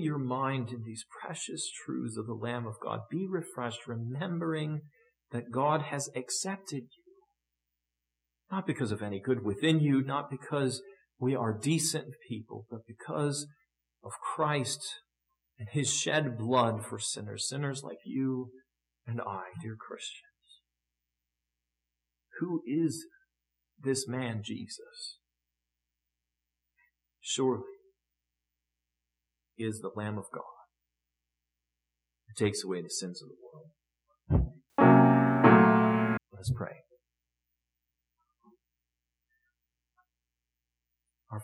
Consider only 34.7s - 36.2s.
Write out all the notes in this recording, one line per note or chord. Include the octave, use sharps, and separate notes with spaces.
C3 F#3 A#3 C#4
A#2 F#3 A3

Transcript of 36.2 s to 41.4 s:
Let us pray. Our